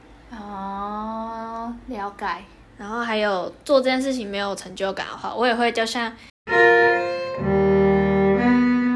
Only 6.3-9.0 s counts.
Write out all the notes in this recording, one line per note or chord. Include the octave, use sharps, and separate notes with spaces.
F4 A#4
C5
D#2 G3
B3